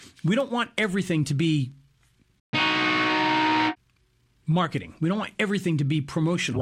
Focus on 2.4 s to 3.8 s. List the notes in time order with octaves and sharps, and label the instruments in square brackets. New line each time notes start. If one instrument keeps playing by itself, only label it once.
[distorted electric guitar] D#4 F#4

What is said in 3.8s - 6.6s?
marketing. We don't want everything to be promotional.